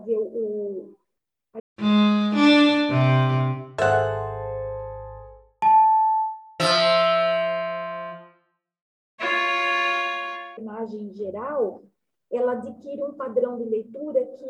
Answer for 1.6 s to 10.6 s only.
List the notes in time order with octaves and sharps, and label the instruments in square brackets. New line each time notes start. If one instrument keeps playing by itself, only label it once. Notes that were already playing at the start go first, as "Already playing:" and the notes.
[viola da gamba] G#3
D4
C3
[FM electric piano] G#1 C5 A5 [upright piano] G#4 A4 [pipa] E5 F#5
[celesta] A5
[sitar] F3 E5
[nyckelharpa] F4 C#5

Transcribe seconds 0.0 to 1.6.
ver o, a